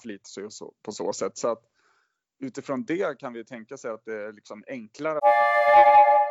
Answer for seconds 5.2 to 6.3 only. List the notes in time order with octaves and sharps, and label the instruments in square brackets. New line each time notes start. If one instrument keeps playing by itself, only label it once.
[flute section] D5 F5 G#5 D6